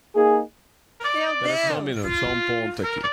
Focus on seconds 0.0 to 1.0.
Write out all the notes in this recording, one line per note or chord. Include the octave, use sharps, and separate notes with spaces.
A#3 D#4 G#4